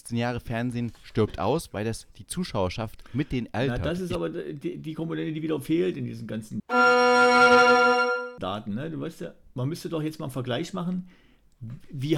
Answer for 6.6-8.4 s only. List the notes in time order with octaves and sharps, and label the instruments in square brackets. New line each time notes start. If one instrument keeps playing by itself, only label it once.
[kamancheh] B3 F6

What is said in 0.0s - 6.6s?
10 Jahre Fernsehen stirbt aus, weil das die Zuschauerschaft mit den Alter. Na, das ist aber die, die Komponente, die wieder fehlt in diesen ganzen